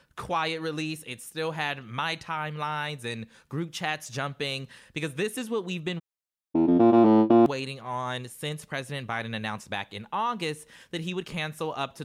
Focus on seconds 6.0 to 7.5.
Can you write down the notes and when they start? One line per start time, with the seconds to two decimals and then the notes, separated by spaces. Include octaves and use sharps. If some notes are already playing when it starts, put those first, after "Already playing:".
6.54 E2
6.67 F2
6.79 A#2
6.92 A#2
7.05 A2
7.30 A#2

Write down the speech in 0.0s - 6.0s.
quiet release. It still had my timelines and group chats jumping because this is what we've been